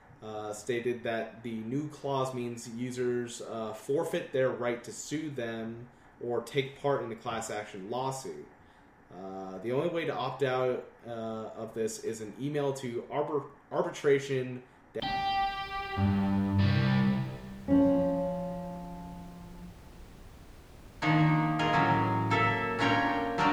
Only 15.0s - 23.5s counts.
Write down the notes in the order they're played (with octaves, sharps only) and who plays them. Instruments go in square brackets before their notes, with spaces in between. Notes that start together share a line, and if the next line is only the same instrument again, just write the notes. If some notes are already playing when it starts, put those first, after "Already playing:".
[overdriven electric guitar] G4
G2
C2 G3
[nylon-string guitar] F3 C#4
[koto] D#3 F3 A#3 D4 D#4
F4 G#4 A#4 D#5
A2 E3 F#3 C#4
A#3 A4 A#4 E5
C#4 D4 F4 A#4 C#5 G5
F#3 G3 D4 F4 A#4 D5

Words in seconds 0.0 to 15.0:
uh, stated that the new clause means users uh, forfeit their right to sue them or take part in the class action lawsuit. Uh, the only way to opt out uh, of this is an email to arbor- arbitration